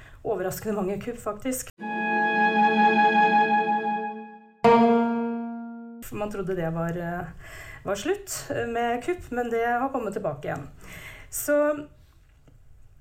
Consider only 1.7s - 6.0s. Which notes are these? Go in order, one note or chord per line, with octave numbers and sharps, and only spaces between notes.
A3 G#5
A#3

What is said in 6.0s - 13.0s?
For man trodde det var, var slutt med kupp, men det har kommet tilbake igjen. Så eh,